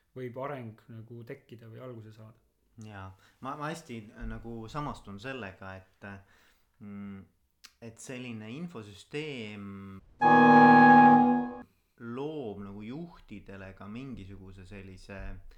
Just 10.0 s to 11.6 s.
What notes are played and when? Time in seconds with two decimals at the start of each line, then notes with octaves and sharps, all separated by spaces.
10.22 A#2 D#3 B3 G#5